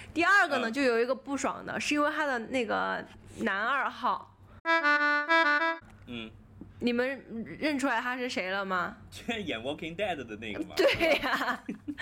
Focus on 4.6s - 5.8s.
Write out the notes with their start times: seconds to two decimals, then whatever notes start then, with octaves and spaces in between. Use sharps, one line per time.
4.67 E4
4.83 D4
4.98 D4
5.29 E4
5.44 D4
5.59 E4